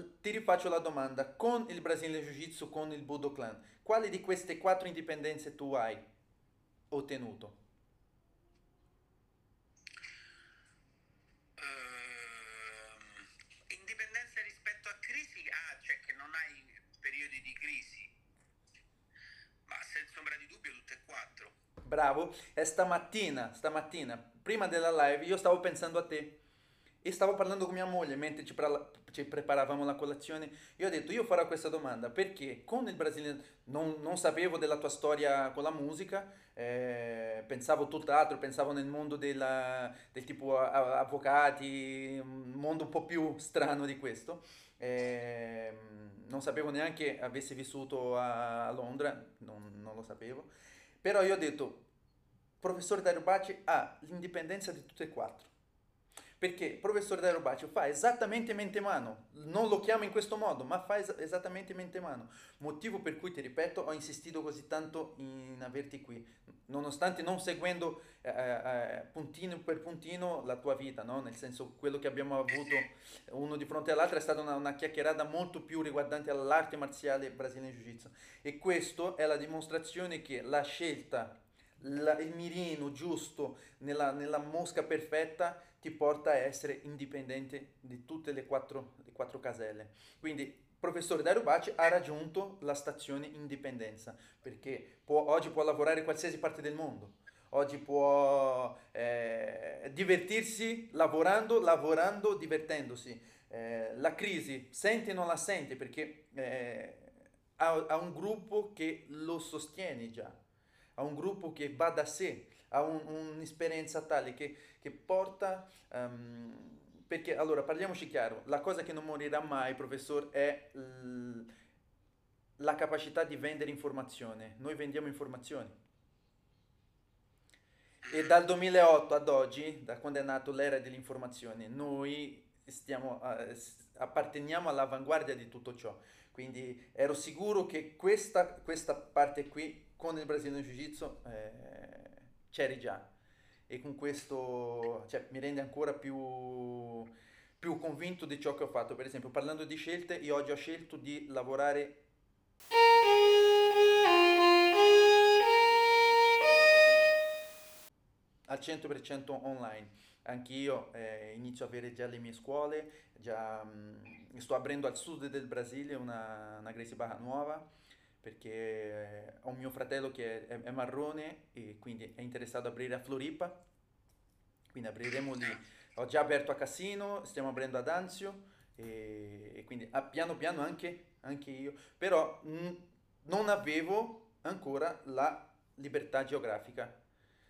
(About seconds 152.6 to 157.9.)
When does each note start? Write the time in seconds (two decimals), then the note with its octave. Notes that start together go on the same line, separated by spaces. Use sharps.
152.73 A#4
153.06 G#4
153.73 G#4
154.07 F4
154.41 F4
154.75 G#4
155.43 A#4
156.44 D#5